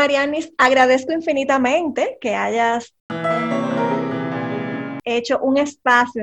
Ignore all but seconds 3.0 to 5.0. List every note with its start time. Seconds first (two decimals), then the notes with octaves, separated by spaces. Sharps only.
3.10 E3
3.24 E5
3.30 A#3
3.37 E5
3.51 C3 C#5
3.63 C5
3.71 E3
3.77 A#4
3.91 C3 G#4
4.11 E3
4.31 A#2
4.51 G#3
4.72 C#3